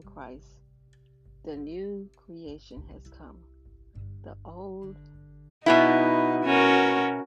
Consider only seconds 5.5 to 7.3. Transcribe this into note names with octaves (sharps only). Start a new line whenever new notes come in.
B2 B3 D#4 E4
C#4 F#4 A#4